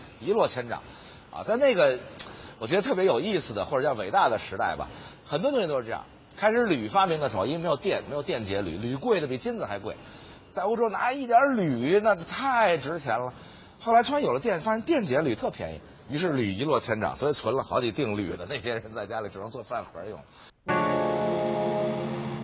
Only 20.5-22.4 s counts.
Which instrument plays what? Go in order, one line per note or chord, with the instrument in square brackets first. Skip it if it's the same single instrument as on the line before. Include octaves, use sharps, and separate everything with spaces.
[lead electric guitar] C#2 A3 [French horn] F3 [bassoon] G#3 [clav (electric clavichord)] D4 F#4 C#5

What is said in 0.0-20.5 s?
一落千丈，啊，在那个我觉得特别有意思的或者叫伟大的时代吧，很多东西都是这样。开始铝发明的时候，因为没有电，没有电解铝，铝贵的比金子还贵，在欧洲拿一点铝那太值钱了。后来突然有了电，发现电解铝特便宜，于是铝一落千丈，所以存了好几锭铝的那些人在家里只能做饭盒用。